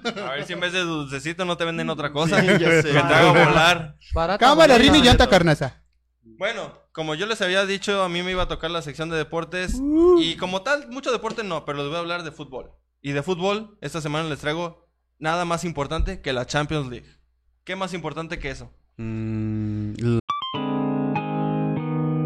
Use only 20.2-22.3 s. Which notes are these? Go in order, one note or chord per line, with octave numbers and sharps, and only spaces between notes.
D6
C6
D3 G#3 C4 B5
D#3 G#3 C4 G#5
D#3 B3